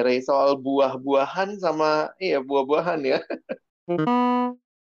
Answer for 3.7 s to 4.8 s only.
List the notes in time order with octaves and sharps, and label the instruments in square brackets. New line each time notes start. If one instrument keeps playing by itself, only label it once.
[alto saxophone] F3
D#3
B3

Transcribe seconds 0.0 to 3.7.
Ray? Soal buah-buahan sama iya buah-buahan ya.